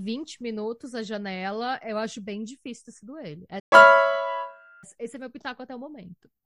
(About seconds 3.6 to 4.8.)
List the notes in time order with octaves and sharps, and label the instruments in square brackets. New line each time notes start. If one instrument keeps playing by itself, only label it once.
[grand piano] C#5 E5 B5 F6